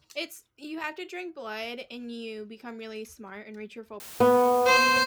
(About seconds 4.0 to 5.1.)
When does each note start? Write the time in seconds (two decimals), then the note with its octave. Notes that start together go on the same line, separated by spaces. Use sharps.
4.20 B3
4.66 C5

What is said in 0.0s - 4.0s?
It's you have to drink blood and you become really smart and reach your full